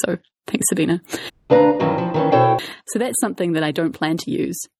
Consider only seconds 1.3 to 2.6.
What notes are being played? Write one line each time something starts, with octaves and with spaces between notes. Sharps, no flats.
D2 D4 B4 F5 A#5
G2 D#3 E3 F#3 C#4 D#4
F3
D#3 E3 C#4
B2 E4 A4 C5 C#5 G5